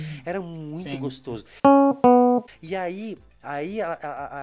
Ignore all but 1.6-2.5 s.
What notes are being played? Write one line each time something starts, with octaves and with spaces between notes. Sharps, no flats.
C#4
B3